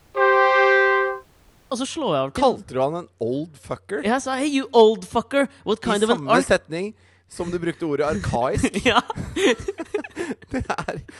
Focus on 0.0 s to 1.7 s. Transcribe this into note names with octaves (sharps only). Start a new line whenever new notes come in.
G4 C5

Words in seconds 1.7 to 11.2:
Og så slår jeg av til Kalte du han en old fucker? Jeg sa hey, you old fucker, what kind I of an samme setning som du brukte ordet arkaisk. Ja, Det er,